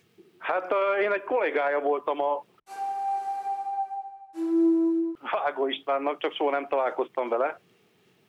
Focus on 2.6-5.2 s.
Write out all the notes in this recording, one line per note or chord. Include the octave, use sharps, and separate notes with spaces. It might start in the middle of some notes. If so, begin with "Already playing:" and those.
G5
E4